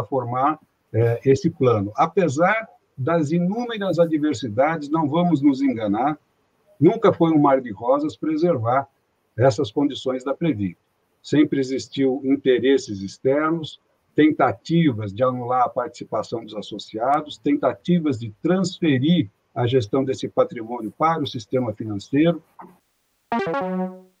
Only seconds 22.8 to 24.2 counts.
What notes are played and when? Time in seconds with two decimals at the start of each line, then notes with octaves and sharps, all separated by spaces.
23.32 A#3
23.39 G4
23.46 E3
23.54 C#4
23.61 F#3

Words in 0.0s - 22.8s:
formar é, esse plano. Apesar das inúmeras adversidades, não vamos nos enganar, nunca foi um mar de rosas preservar essas condições da Previ. Sempre existiu interesses externos, tentativas de anular a participação dos associados, tentativas de transferir a gestão desse patrimônio para o sistema financeiro,